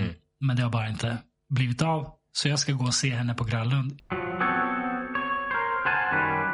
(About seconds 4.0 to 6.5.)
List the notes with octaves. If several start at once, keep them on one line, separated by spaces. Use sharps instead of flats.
F3 F#3
B3 C4 F#4 A4 C#5
C#5
A#4 C5
C5 F#5 G#5 A5
F#2 D#3 G3 C#4 B4